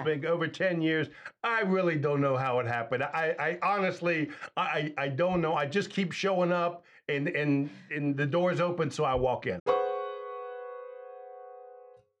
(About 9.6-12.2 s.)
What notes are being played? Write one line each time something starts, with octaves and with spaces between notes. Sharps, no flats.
G#4 B4 C5 F#5 C#6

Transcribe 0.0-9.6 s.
been over 10 years, I really don't know how it happened. I, I honestly, I, I don't know. I just keep showing up and, and, and the door's open, so I walk in.